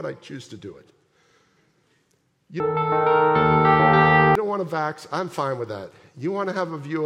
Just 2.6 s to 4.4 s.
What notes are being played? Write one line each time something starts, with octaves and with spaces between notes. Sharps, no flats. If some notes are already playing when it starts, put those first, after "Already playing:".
Already playing: D#3 A4
A4
D#3
A#4
D#2 A4
G4
D#2
G4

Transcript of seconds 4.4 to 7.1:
don't want to vax, I'm fine with that. You want to have a view